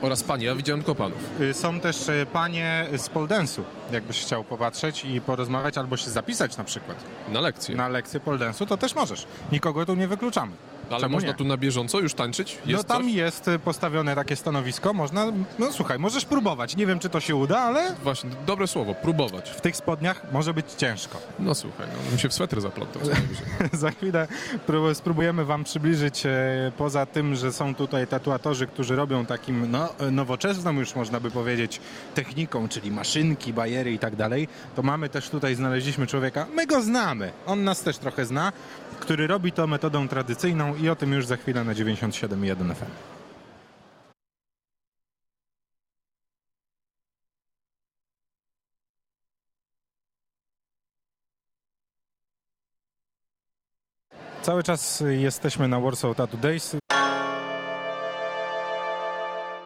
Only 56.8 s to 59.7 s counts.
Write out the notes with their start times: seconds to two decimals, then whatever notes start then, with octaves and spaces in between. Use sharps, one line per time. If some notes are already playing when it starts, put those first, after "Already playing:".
56.90 C#3 F3 A3 D#4 D5 C#6 A6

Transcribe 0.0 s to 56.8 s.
Oraz panie, ja widziałem tylko panów. Y, Są też e, panie z pole dance'u, jakbyś chciał popatrzeć i porozmawiać albo się zapisać na przykład Na lekcję. na lekcję pole dance'u, to też możesz. Nikogo tu nie wykluczamy. Ale Czemu można nie? tu na bieżąco już tańczyć? Jest no tam coś? jest e, postawione takie stanowisko, można, no słuchaj, możesz próbować. Nie wiem, czy to się uda, ale Właśnie, dobre słowo, próbować. w tych spodniach może być ciężko. No słuchaj, no, bym się w swetr zaplątał. Za chwilę prób- spróbujemy Wam przybliżyć, e, poza tym, że są tutaj tatuatorzy, którzy robią takim no, e, nowoczesną, już można by powiedzieć, techniką, czyli maszynki, bajery i tak dalej, to mamy też tutaj, znaleźliśmy człowieka, my go znamy, on nas też trochę zna, który robi to metodą tradycyjną i o tym już za chwilę na 97.1 FM. Cały czas jesteśmy na Warsaw Tattoo Days.